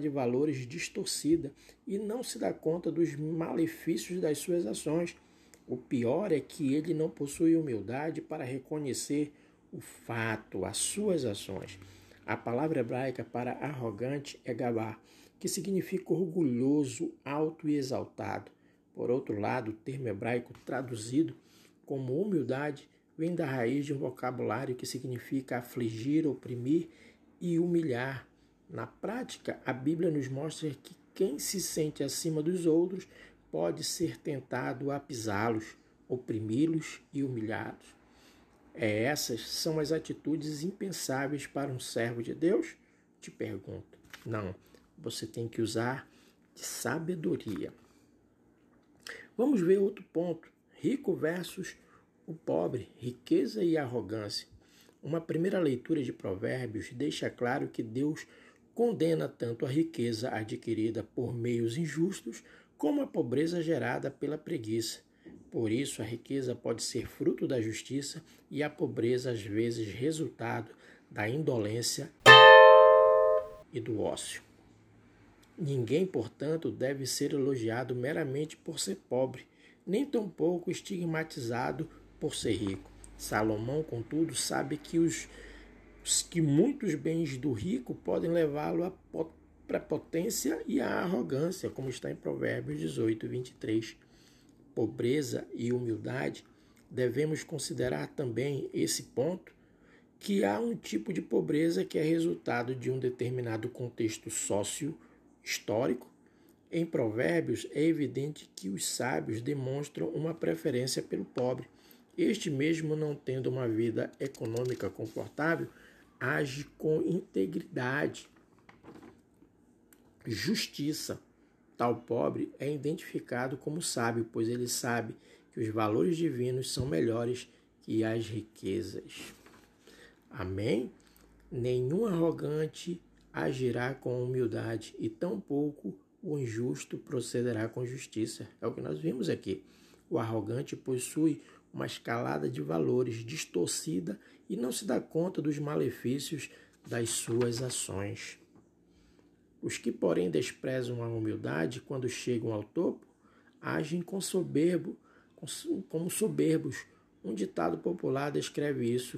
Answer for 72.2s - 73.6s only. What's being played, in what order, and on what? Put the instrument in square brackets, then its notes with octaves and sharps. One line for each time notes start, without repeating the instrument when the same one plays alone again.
[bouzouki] A4 C5 D#5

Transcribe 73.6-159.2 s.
e do ócio. Ninguém, portanto, deve ser elogiado meramente por ser pobre, nem tampouco estigmatizado por ser rico. Salomão, contudo, sabe que os que muitos bens do rico podem levá-lo à prepotência e à arrogância, como está em Provérbios 18, 23. Pobreza e humildade devemos considerar também esse ponto que há um tipo de pobreza que é resultado de um determinado contexto sócio-histórico. Em Provérbios, é evidente que os sábios demonstram uma preferência pelo pobre. Este, mesmo não tendo uma vida econômica confortável, age com integridade, justiça. Tal pobre é identificado como sábio, pois ele sabe que os valores divinos são melhores que as riquezas. Amém? Nenhum arrogante agirá com humildade e tampouco o injusto procederá com justiça. É o que nós vimos aqui. O arrogante possui uma escalada de valores distorcida e não se dá conta dos malefícios das suas ações. Os que, porém, desprezam a humildade quando chegam ao topo, agem com soberbo como soberbos. Um ditado popular descreve isso